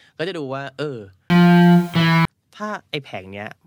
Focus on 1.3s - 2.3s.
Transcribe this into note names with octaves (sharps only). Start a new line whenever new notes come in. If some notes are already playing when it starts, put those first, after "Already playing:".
Already playing: F3
E3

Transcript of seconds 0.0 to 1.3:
ก็จะดูว่า เออ